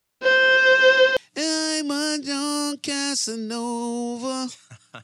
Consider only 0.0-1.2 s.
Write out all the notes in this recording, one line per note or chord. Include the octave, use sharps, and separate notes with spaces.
C5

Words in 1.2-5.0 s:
I'm a John Casanova.